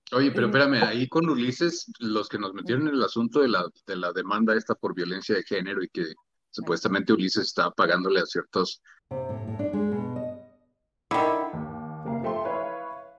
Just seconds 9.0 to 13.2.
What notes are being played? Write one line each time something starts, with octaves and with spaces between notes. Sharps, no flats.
C3
A2
A2
D4
G#3
B2
D#5
D3 D#3 E4
D#2
F#1 A#3 F5
F3 A3 G5 C6
E4 B4 C#5 F5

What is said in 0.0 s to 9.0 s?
Oye, pero espérame, ahí con Ulises, los que nos metieron en el asunto de la, de la demanda esta por violencia de género y que supuestamente Ulises está pagándole a ciertos